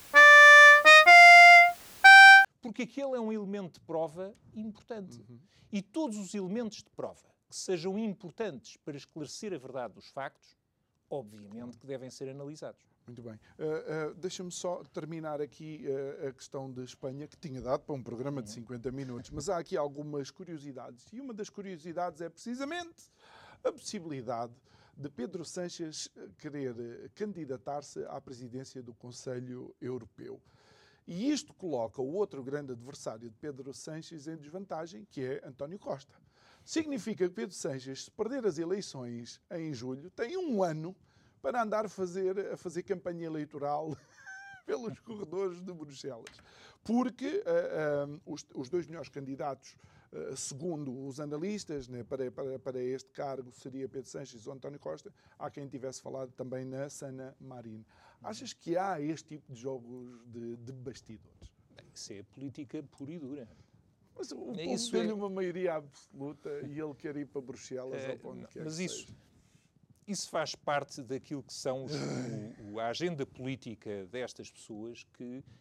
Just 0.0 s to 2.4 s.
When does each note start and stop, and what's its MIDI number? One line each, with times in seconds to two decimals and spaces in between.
0.16 0.77 74
0.86 1.00 75
1.07 1.66 77
2.05 2.40 79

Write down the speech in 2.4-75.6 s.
Porque aquele é um elemento de prova importante. Uhum. E todos os elementos de prova que sejam importantes para esclarecer a verdade dos factos, obviamente que devem ser analisados. Muito bem. Uh, uh, Deixa-me só terminar aqui uh, a questão de Espanha, que tinha dado para um programa de 50 minutos, mas há aqui algumas curiosidades. E uma das curiosidades é precisamente a possibilidade de Pedro Sánchez querer candidatar-se à presidência do Conselho Europeu. E isto coloca o outro grande adversário de Pedro Sánchez em desvantagem, que é António Costa. Significa que Pedro Sánchez, se perder as eleições em julho, tem um ano para andar a fazer, a fazer campanha eleitoral pelos corredores de Bruxelas. Porque uh, uh, os, os, dois melhores candidatos, uh, segundo os analistas, né, para, para, para, este cargo seria Pedro Sanches ou António Costa. Há quem tivesse falado também na Sana Marine. Achas que há este tipo de jogos de, de bastidores? Isso é política pura e dura. Mas o povo tem é... uma maioria absoluta e ele quer ir para Bruxelas é, para onde não, quer Mas isso, seja isso faz parte daquilo que são os, o, a agenda política destas pessoas que